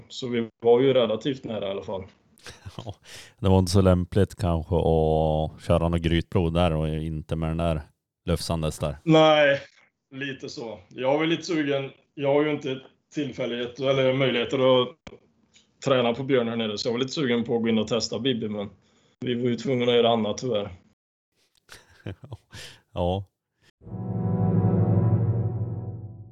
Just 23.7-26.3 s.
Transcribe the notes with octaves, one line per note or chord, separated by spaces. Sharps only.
G#1 G2 A#2 E3 F#3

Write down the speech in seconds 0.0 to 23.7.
Så vi var ju relativt nära i alla fall. det var inte så lämpligt kanske att köra något grytblod där och inte med den där lufsandes där. Nej, lite så. Jag var lite sugen. Jag har ju inte tillfällighet eller möjligheter att träna på björn här nere så jag var lite sugen på att gå in och testa Bibi men vi var ju tvungna att göra annat tyvärr. ja,